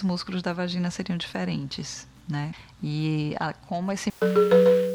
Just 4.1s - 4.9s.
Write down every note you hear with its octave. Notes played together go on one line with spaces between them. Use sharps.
F#3 A4
G#4
F#3 B4
B4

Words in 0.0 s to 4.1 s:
músculos da vagina seriam diferentes, né? E a, como esse